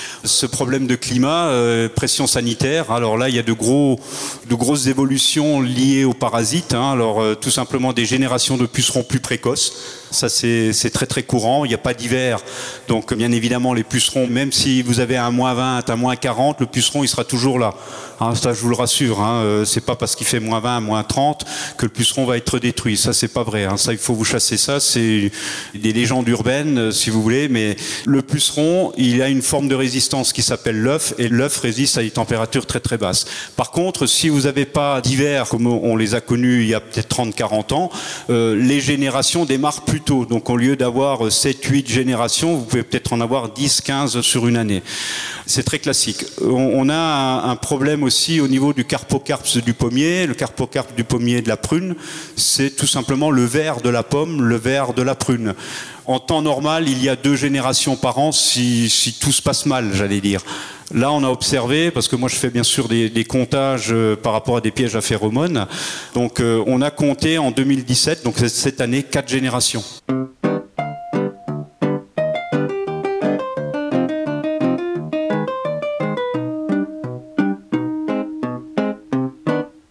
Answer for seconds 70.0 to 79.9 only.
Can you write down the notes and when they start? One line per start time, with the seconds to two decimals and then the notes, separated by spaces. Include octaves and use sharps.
70.09 C3
70.44 D#3 G3 B3 D4
70.78 D2 F5
71.13 D3 G3 B3
71.48 D2
71.82 D3 G3 B3
72.18 D#2 D#5
72.35 F5
72.52 D3 G3 B3 D4 B4
72.69 G4
72.87 D#2 G4
73.05 G4
73.21 D3 G3 B3 D4 D#5
73.39 C5
73.57 D2 C5
73.74 D4
73.91 C3 F3 C4 D#4
74.09 D#4
74.26 D2 D4
74.44 D#4
74.60 C3 F3 C4 D#4
74.78 F4
74.95 D#2
75.13 D#4
75.30 D#3 G#3 B4
75.48 C5
75.65 D#2 D5
75.82 D5
76.00 D#3 G#3 C5
76.17 B4
76.34 B2 D#4
76.69 G3 D4
77.04 B2
77.38 G3 D4
77.73 B2 D#4
78.08 G#3 C4
78.43 B2
78.78 G#3 C4
79.13 C3
79.47 D#3 B3 D4